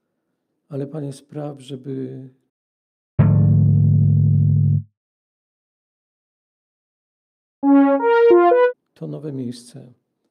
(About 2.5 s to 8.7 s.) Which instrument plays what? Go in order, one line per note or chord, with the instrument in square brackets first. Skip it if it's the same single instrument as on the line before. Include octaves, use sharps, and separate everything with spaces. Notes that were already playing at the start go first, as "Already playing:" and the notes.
[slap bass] G#2 D3 F3 A3
[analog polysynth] C#4
A#4
F4
B4